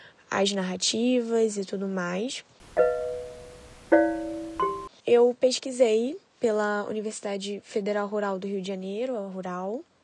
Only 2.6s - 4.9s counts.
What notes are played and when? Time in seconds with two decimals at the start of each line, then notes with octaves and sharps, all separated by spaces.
2.77 B4 D#5 F5
3.92 E4 C#5 D5 F5
4.60 G4 C6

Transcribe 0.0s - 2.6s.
as narrativas e tudo mais.